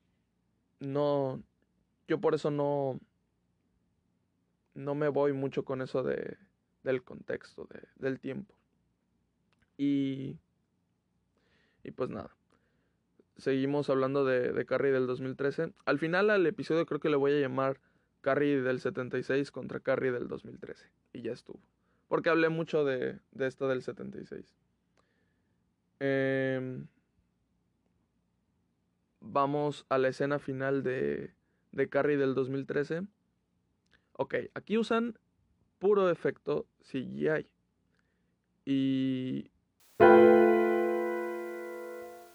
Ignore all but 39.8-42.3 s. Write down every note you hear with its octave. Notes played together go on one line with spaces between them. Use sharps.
A3 F4 B4 G5